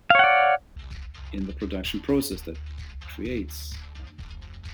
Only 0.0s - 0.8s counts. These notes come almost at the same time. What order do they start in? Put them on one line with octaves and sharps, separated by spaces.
F5 C#5 F#5 D5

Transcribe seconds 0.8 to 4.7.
in the production process that creates um,